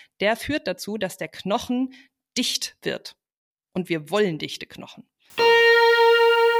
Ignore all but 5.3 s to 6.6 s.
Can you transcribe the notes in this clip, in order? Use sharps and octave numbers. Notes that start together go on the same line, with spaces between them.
A#4